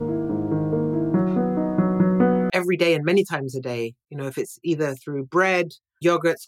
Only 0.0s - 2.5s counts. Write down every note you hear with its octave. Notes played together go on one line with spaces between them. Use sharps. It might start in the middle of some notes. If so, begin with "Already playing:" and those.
Already playing: G#2 D#3 A#3
E4
G#2
D#3
A#3
E4
F#3
B3
D#4
F#3
F#3
B3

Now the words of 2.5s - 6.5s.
every day and many times a day. You know, if it's either through bread, yogurts,